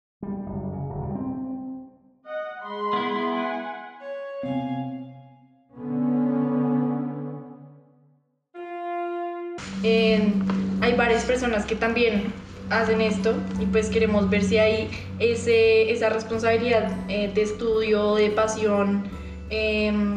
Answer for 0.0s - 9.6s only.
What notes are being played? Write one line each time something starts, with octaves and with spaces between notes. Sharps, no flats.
G3
F#1
C#3
D1
G3
C4
D#5 F#5
G#3 B5 C6
B3 E4
F#5 G#5
C#5
C3 B3 C4 F5 G#5
D3 B3 C#4
F4